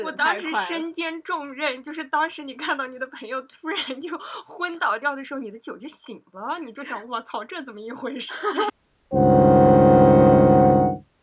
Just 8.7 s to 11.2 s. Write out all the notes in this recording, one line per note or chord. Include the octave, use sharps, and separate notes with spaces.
C#2 G2 D#3 C5 F#5